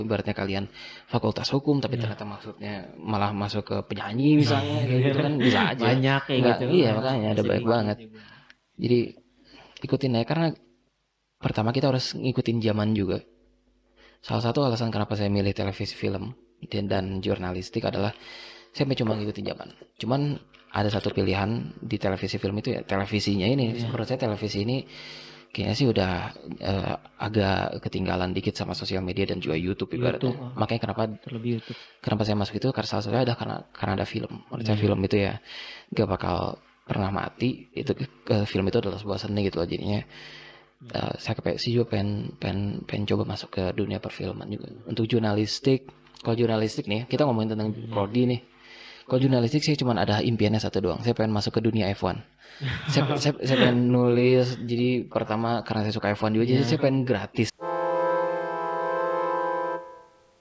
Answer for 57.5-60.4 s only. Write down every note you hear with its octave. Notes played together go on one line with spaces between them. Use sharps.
E3 F3 E4 G#4 A4 C5